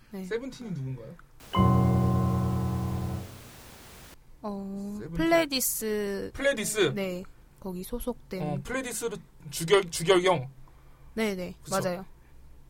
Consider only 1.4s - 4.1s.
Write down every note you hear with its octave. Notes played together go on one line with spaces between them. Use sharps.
E1 F#2 C6 F#7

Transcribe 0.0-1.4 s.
네. 세븐틴이 누군가요?